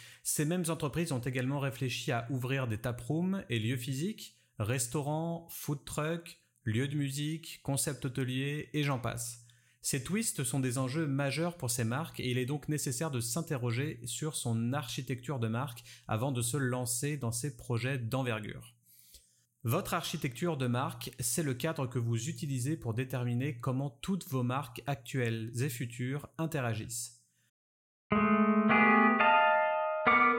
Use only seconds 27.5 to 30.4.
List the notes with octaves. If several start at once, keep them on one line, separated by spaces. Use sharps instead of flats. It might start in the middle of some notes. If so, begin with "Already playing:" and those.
G#3 A3
A3 B3 G4 G#4
D#5 F5 A5
B3 A#4 F#5 D6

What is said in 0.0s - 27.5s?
Ces mêmes entreprises ont également réfléchi à ouvrir des taprooms et lieux physiques, restaurants, food trucks, lieux de musique, concept hôteliers et j'en passe. Ces twists sont des enjeux majeurs pour ces marques et il est donc nécessaire de s'interroger sur son architecture de marque avant de se lancer dans ces projets d'envergure. Votre architecture de marque, c'est le cadre que vous utilisez pour déterminer comment toutes vos marques actuelles et futures interagissent.